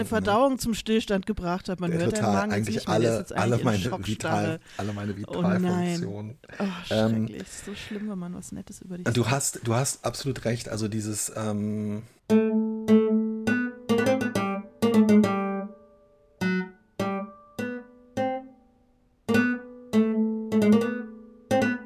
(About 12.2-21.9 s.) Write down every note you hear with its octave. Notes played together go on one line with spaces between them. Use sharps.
A3
A3
B3
A#3
B3
C4
B3
G3
A#3
A3
G#3
G3
F#3
G3
B3
C4
A#3
B3
A3
A3
G#3
A#3
B3
C4
B3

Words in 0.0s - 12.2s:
Verdauung ne? zum Stillstand gebracht habe. Man ja, hört total, Magen eigentlich nicht alle, eigentlich alle meine Vital, alle meine Vitalfunktionen. Oh, oh schrecklich, ähm, ist so schlimm, wenn man was Nettes über dich Du hast, du hast absolut recht. Also dieses, ähm,